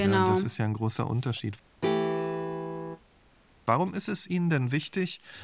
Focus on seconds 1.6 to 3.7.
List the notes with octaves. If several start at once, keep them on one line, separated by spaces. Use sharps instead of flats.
E3 A3 G4